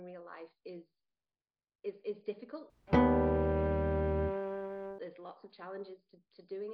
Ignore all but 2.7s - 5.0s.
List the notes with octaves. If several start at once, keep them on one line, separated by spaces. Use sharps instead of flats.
D#2 G3 B3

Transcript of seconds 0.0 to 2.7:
real life is is, is difficult.